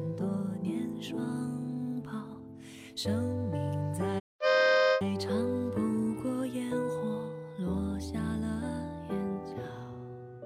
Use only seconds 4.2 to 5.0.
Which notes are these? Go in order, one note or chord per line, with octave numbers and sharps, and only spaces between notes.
C5 D#5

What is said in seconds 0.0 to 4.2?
多年双。生命再